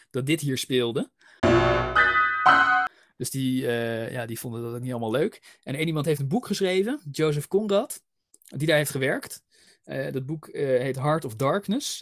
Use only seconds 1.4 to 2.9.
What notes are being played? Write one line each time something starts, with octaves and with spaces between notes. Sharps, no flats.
A#1 B2 F4
D#6 F#6 G6 A6 B6
F#5 C6 D#6 E6 F#6 G6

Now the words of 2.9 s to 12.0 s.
Dus die, ja, die vonden dat ook niet allemaal leuk. En één iemand heeft een boek geschreven, Joseph Conrad, die daar heeft gewerkt. Dat boek heet Heart of Darkness.